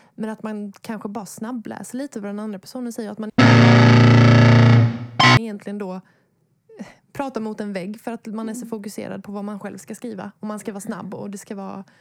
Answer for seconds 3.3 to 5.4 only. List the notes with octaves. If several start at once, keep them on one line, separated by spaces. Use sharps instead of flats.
A#2 C4
B2 C6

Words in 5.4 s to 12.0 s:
egentligen då prata mot en vägg för att man är Mm. så fokuserad på vad man själv ska skriva. Och man ska vara snabb och det ska vara